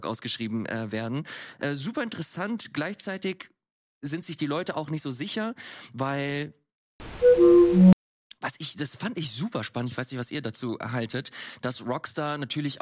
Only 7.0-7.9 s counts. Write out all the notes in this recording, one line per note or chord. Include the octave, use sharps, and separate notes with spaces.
B4
F4
F#3